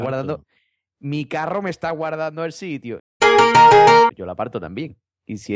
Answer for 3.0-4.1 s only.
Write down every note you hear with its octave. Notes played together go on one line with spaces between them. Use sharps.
A#3 G#4
A#3 A#4
D#3 A#4
D#3 G#4
A#3 A#4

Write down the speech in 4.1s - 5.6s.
Yo lo aparto también. Y si